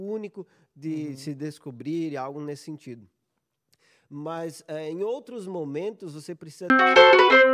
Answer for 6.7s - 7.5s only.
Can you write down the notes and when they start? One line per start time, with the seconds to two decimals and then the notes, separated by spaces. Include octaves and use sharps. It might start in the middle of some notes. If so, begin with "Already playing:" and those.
Already playing: C4
6.79 F#4
6.96 F#4 A4 C5
7.13 F#4
7.19 B4
7.30 C4 C5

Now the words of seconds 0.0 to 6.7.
único de uhum. se descobrir, algo nesse sentido. Mas é, em outros momentos você precisa